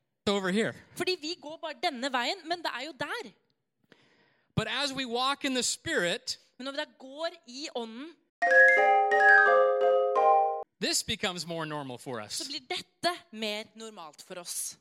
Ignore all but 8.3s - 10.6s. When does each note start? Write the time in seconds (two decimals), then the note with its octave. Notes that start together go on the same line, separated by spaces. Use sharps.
8.42 F5 A#6
8.47 C5 G#6
8.60 A#6
8.68 C7
8.77 G#4 D5 G5
9.11 G#4 D5 G5 A#6
9.20 G#6
9.29 G6
9.38 D#6
9.46 G#4 C5 F5 D6
9.81 G#4 C5 F5
10.16 A#4 D#5 G5 C6